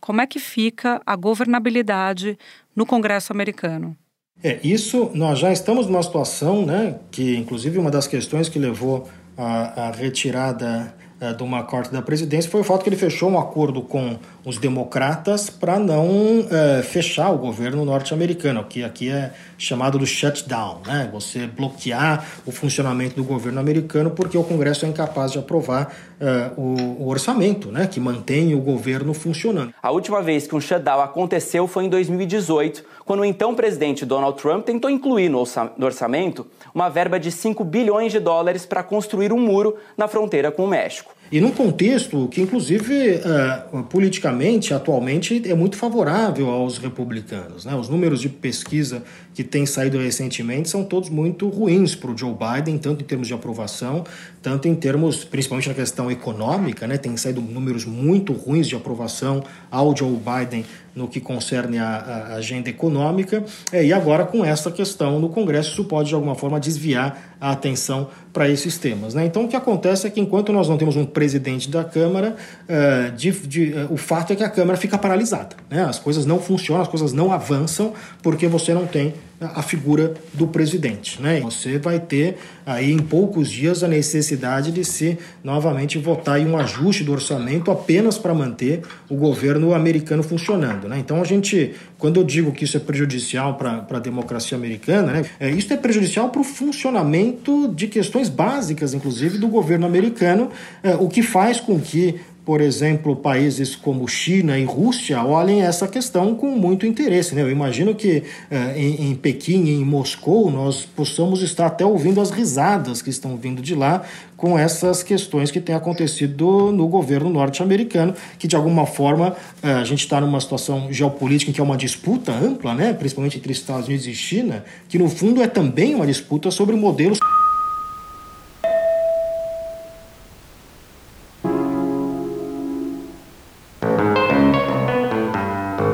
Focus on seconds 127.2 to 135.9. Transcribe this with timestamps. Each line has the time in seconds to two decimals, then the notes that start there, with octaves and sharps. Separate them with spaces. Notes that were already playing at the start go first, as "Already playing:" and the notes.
127.21 D#6
128.64 E5
131.44 C#3 F#3 C#4 E4 F4 G#4
133.82 A1
133.99 G#2
134.16 C5
134.30 C#2
134.54 C#5
134.69 C2
134.88 B3
135.11 A2
135.34 G2
135.78 G#1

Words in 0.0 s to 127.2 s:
Como é que fica a governabilidade no Congresso americano? É, isso nós já estamos numa situação, né, que inclusive uma das questões que levou à, retirada é, do McCarthy da presidência foi o fato que ele fechou um acordo com os democratas para não é, fechar o governo norte-americano, que aqui é chamado do shutdown, né? Você bloquear o funcionamento do governo americano porque o Congresso é incapaz de aprovar é, o, o, orçamento, né? Que mantém o governo funcionando. A última vez que um shutdown aconteceu foi em 2018, quando o então presidente Donald Trump tentou incluir no orçamento uma verba de 5 bilhões de dólares para construir um muro na fronteira com o México. E num contexto que, inclusive, uh, politicamente, atualmente, é muito favorável aos republicanos. Né? Os números de pesquisa que têm saído recentemente são todos muito ruins para o Joe Biden, tanto em termos de aprovação, tanto em termos, principalmente na questão econômica, né? tem saído números muito ruins de aprovação ao Joe Biden no que concerne a, a agenda econômica, é, e agora com essa questão no Congresso, isso pode de alguma forma desviar a atenção para esses temas. Né? Então, o que acontece é que enquanto nós não temos um presidente da Câmara, uh, de, de, uh, o fato é que a Câmara fica paralisada. Né? As coisas não funcionam, as coisas não avançam, porque você não tem a figura do presidente. Né? Você vai ter aí em poucos dias a necessidade de se novamente votar em um ajuste do orçamento apenas para manter o governo americano funcionando. Né? Então a gente, quando eu digo que isso é prejudicial para a democracia americana, né, é, isso é prejudicial para o funcionamento de questões básicas, inclusive, do governo americano, é, o que faz com que por exemplo, países como China e Rússia olhem essa questão com muito interesse. Né? Eu imagino que eh, em, em Pequim em Moscou nós possamos estar até ouvindo as risadas que estão vindo de lá com essas questões que têm acontecido no governo norte-americano, que de alguma forma eh, a gente está numa situação geopolítica em que é uma disputa ampla, né? principalmente entre Estados Unidos e China, que no fundo é também uma disputa sobre modelos